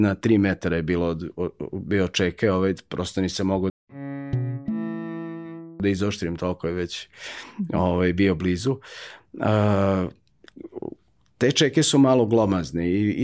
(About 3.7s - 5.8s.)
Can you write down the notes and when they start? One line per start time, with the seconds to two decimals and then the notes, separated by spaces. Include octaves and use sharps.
3.91 C#3
4.33 B2
4.68 E3 A3